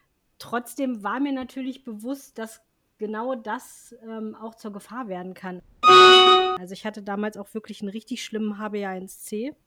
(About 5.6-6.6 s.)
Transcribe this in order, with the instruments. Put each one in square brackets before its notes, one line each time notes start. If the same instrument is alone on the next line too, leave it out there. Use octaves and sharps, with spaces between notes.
[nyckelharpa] F#4 D#6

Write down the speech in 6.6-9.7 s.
Also ich hatte damals auch wirklich einen richtig schlimmen HbA1c.